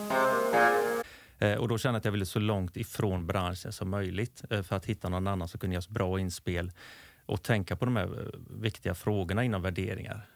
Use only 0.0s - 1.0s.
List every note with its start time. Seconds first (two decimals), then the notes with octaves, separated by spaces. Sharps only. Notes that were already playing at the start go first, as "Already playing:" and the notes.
Already playing: G#3
0.10 C3 C5
0.31 A#3
0.53 A#2 G#4
0.74 A#3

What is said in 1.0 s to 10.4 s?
Eh, och då kände jag att jag ville så långt ifrån branschen som möjligt eh, för att hitta någon annan som kunde ge oss bra inspel och tänka på de här eh, viktiga frågorna inom värderingar.